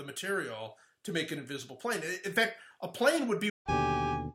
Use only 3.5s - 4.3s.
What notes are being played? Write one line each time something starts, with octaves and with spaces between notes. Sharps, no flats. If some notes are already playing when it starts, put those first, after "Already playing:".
D#2 B2 D3 G4 G#5